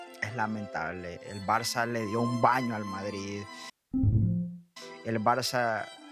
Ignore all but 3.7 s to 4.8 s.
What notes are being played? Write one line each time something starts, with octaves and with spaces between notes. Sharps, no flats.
C4
G#2
A2
F3